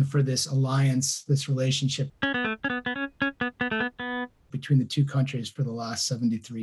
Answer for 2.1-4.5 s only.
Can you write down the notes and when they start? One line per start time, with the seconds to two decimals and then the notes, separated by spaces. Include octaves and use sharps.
2.23 C#4
2.34 B3
2.45 A3
2.64 C#4
2.70 B3
2.86 B3
2.96 C#4
3.22 C#4
3.41 B3
3.61 B3
3.71 A3
3.80 B3
4.00 B3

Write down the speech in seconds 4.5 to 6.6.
between the two countries for the last 73